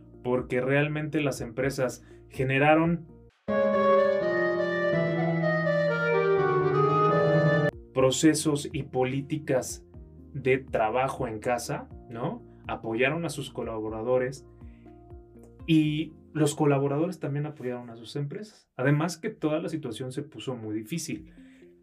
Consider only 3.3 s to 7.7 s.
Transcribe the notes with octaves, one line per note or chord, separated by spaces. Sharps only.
G#3 C#5
G3 C#5 D5
D5
F3 D#5
D5
E3 E5
F#5
E5
D#5
D5
A#4
G4
D3 F#4
D3 G4
G#4
D#3
E3 D5
D#3
D3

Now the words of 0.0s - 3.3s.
porque realmente las empresas generaron